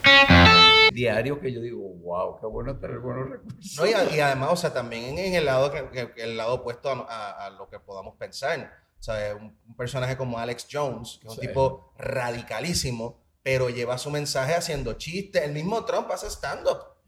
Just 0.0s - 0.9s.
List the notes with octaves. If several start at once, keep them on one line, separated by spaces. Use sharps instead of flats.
C#4
F2
A4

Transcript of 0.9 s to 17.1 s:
diarios que yo digo, wow, qué bueno tener buenos recursos. No, y, y además, o sea, también en, el lado que, que- que el lado opuesto a, a- a lo que podamos pensar. O sea, un, un personaje como Alex Jones, que es un Sí. tipo radicalísimo, pero lleva su mensaje haciendo chistes. El mismo Trump hace stand-up.